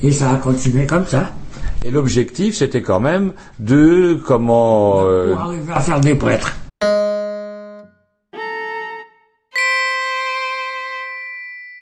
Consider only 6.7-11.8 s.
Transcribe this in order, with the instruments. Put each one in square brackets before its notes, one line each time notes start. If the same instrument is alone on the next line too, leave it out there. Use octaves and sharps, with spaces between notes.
[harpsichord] G#3
[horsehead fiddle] A4 A#5
[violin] C5 [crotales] B6 D7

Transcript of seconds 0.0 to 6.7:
Et ça a continué comme ça. Et l'objectif, c'était quand même de comment. euh, Pour arriver à faire des prêtres.